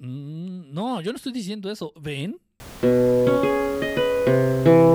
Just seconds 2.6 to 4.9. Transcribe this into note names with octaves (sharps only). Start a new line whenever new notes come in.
B2
C#4
G#4
D#5
B4
C3
E3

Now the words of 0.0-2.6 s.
Mm, no, yo no estoy diciendo eso. ¿Ven?